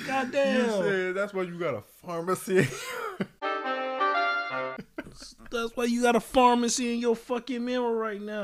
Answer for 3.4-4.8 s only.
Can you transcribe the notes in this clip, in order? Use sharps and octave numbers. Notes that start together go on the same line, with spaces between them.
D4 D#4 G4 A4 D#5
C4
D4 G4
F5
C3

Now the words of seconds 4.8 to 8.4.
That's why you got a pharmacy in your fucking mirror right now.